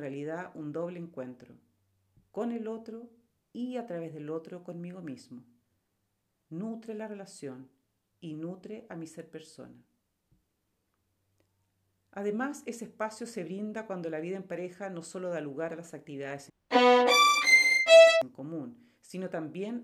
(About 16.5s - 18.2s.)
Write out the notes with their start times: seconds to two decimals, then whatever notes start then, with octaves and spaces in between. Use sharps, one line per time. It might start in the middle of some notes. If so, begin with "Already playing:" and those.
16.73 B3
17.09 D6
17.44 C7
17.87 E5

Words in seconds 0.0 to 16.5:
realidad un doble encuentro, con el otro y a través del otro conmigo mismo. Nutre la relación y nutre a mi ser persona. Además, ese espacio se brinda cuando la vida en pareja no solo da lugar a las actividades